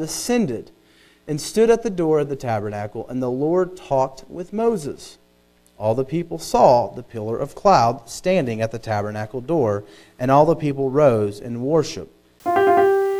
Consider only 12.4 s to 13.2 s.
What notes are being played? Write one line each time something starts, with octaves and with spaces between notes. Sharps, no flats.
F4
G4
F4
G4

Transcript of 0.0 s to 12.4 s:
descended and stood at the door of the tabernacle, and the Lord talked with Moses all the people saw the pillar of cloud standing at the tabernacle door, and all the people rose and worshiped,